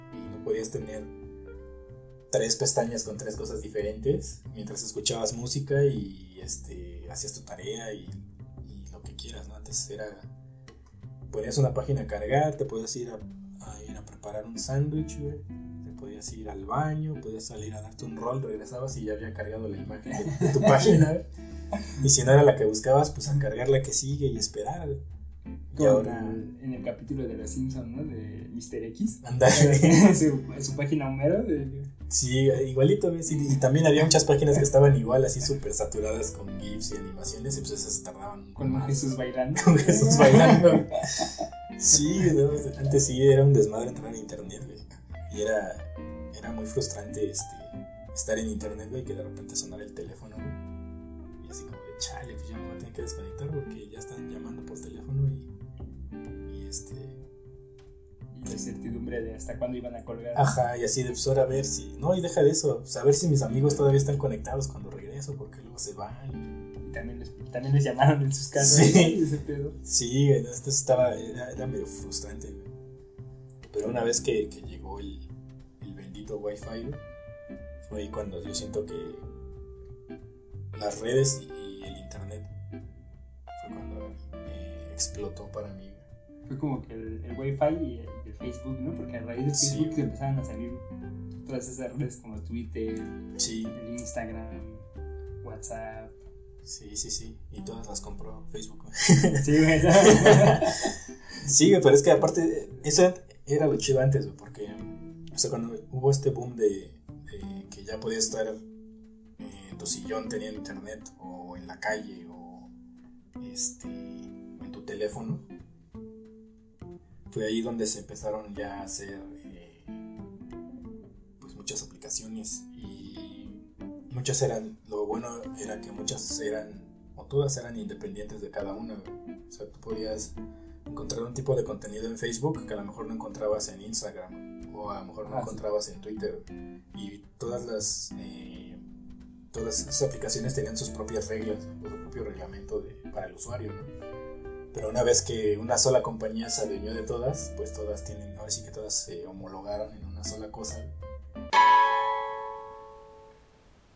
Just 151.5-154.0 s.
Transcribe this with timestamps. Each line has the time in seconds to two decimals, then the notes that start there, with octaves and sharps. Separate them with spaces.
151.53 A4 C#5 G#5 B5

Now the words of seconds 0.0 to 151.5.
Y no podías tener tres pestañas con tres cosas diferentes mientras escuchabas música y este, hacías tu tarea y, lo que quieras, ¿no? Antes era... Ponías una página a cargar, te podías ir a, ir a preparar un sándwich, güey. Te podías ir al baño, podías salir a darte un rol, regresabas y ya había cargado la imagen de, tu página, Y si no era la que buscabas, pues a cargar la que sigue y esperar, ahora... En el capítulo de Los Simpsons, ¿no? De Mr. X. Andale. su, su página Homero. De... Sí, igualito, ¿ves? Y, también había muchas páginas que estaban igual, así súper saturadas con GIFs y animaciones, y pues esas tardaban. Con Jesús bailando. Con Jesús bailando. sí, antes sí era un desmadre entrar en internet, güey. Y era, era muy frustrante este, estar en internet, güey, que de repente sonara el teléfono, Y así como de chale, pues ya me voy a tener que desconectar porque ya están llamando por teléfono y este la incertidumbre de hasta cuándo iban a colgar. Ajá, y así de pues ahora a ver si, no, y deja de eso, pues a ver si mis amigos todavía están conectados cuando regreso, porque luego se van. Y también les, también les llamaron en sus casas. Sí, ese pedo. sí entonces estaba, era, medio frustrante. Pero una vez que, que llegó el, el, bendito Wi-Fi, fue ahí cuando yo siento que las redes y, el internet fue cuando explotó para mí fue como que el, el Wi-Fi y el, Facebook, ¿no? Porque a raíz de Facebook se empezaron a salir todas esas redes como Twitter, el Instagram, WhatsApp. Sí, sí, sí. Y todas las compró Facebook. sí, güey. sí, pero es que aparte, eso era lo chido antes, porque o sea, cuando hubo este boom de, que ya podías estar en tu sillón teniendo internet o en la calle o este, en tu teléfono, fue ahí donde se empezaron ya a hacer eh, pues muchas aplicaciones y muchas eran, lo bueno era que muchas eran, o todas eran independientes de cada una. O sea, tú podías encontrar un tipo de contenido en Facebook que a lo mejor no encontrabas en Instagram o a lo mejor no ah, encontrabas en Twitter y todas las eh, todas esas aplicaciones tenían sus propias reglas su propio reglamento para el usuario pero una vez que una sola compañía se adueñó de todas pues todas tienen ahora sí que todas se homologaron en una sola cosa